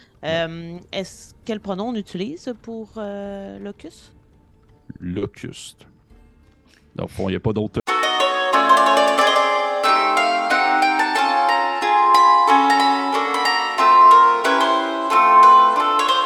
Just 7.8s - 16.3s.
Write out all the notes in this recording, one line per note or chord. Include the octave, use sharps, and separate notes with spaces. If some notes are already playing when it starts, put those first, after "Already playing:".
B3 D#4 F#4 A4
D#5
C#5
A3 C#4 F4 D5
C5
D5
C#5
D5
D5
C4 F4 G#4 D5
D#5
D5
A3 C4 D#4 G4 E5
F5
C4 D#4 G4 F#5
G5
A5
C#4 F4 A4 A5
A#5
C4 F4 G#4
B5
C#4 F#4 A4
A#5
B5
A#3 D4 F#4 A4
B5
A#5
A3 C4 F4 E5
A#4
C#4 E4 G4 B4
C5
A3 C4 F4 A4
B4
D4 F4 A4
C#5
C5